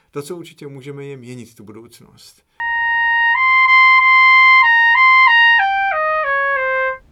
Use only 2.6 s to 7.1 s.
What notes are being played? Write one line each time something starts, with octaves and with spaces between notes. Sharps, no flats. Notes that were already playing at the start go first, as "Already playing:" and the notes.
Already playing: A#5
C6
C6
C6
A#5
C6
A#5
G5
D#5
C#5
C5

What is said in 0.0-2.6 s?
To, co určitě můžeme, je měnit tu budoucnost